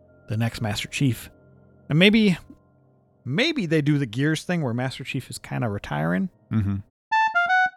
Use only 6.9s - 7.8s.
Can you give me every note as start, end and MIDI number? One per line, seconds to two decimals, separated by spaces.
7.12 7.27 81
7.35 7.45 77
7.49 7.65 78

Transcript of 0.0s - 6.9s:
the next Master Chief. And maybe maybe they do the Gears thing where Master Chief is kind of retiring, Mm-hmm.